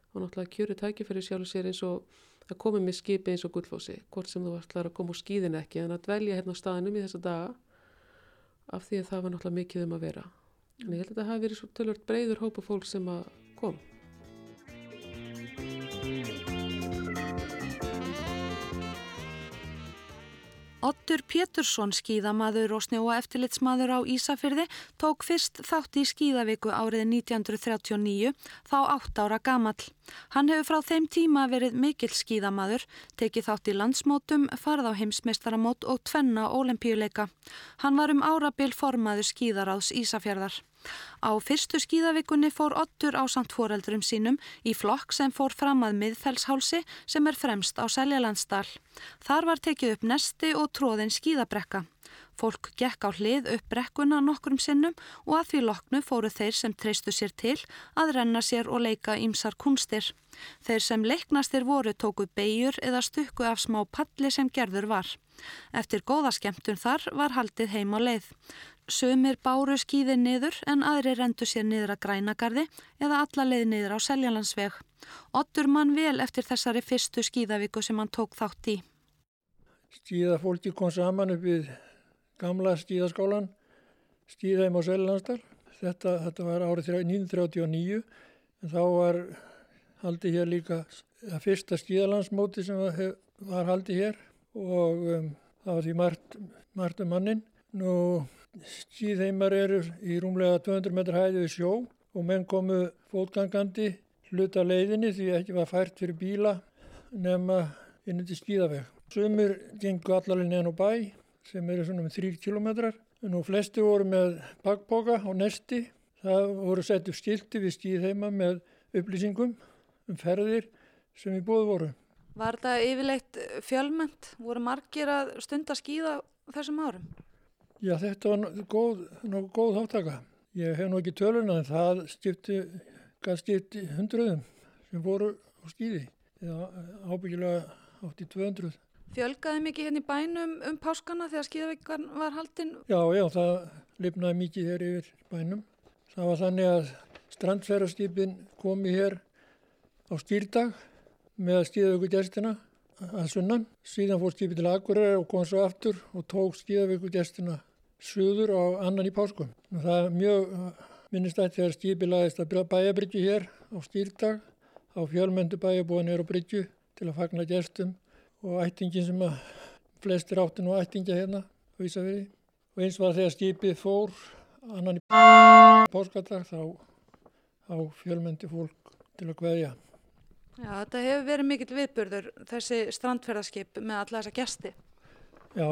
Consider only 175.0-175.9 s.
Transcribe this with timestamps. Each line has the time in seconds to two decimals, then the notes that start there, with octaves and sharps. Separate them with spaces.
175.12 A3 F5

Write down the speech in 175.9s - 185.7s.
í páskadag þá, þá fjölmöndi fólk til að hvaðja. Já, þetta hefur verið mikill viðburður þessi strandferðarskip með alla þessa gesti. Já,